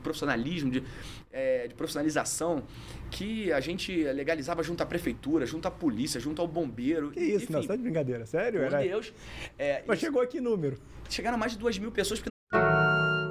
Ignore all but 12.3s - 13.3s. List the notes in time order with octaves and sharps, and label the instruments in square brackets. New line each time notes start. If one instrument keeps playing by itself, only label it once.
[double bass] A1 D#3 [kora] F#3 A3 F#4 [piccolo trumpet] F6